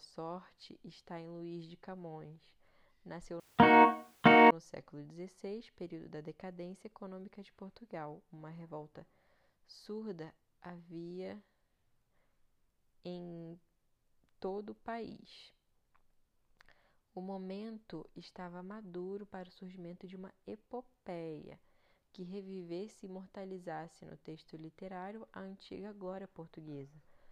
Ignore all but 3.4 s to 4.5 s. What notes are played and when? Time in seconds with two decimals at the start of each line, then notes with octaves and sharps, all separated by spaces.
3.60 A#3 D#4 F#4
4.26 A#3 D#4 F#4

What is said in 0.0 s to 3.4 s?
sorte está em Luís de Camões, Nasceu